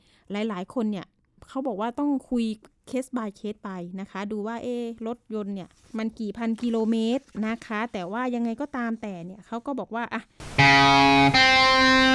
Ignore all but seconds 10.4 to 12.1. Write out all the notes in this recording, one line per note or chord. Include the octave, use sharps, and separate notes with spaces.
C#3
C4